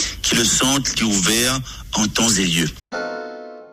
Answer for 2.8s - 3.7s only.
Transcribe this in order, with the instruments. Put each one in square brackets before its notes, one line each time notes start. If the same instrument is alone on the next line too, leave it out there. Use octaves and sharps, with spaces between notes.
[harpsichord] B3 C4 D#4 F4 F#4 A4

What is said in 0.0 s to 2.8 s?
que le centre est ouvert en temps et lieu.